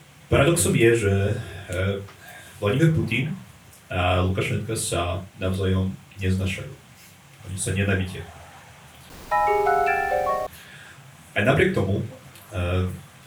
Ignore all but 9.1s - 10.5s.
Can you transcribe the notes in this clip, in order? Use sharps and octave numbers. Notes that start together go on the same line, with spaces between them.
D#5 G#5 B5 E6 A#6
G4 G#4 C#7
F5 F#5 E6 F#6
G5 F6 G#6 A6 D7 E7
C5 D5 F#5
D#5 C#6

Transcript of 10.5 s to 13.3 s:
Aj napriek tomu e,